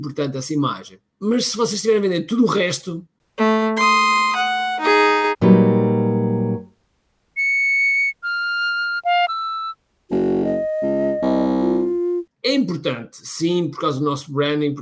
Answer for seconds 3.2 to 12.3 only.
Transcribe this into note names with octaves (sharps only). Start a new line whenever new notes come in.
A3
C6 D#6
F#5
D#4 G#4
A#2 F#3 G3 D#4 B4
C#7
F6
F5
E6
F#1 F#4
D#5
C#2
C2
F4